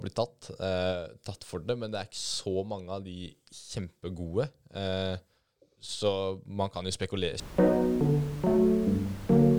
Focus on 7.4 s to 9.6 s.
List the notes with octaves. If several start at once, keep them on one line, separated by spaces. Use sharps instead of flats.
F#3 B3 D#4
D3
F#3 A3
G2
D3 F#3 A#3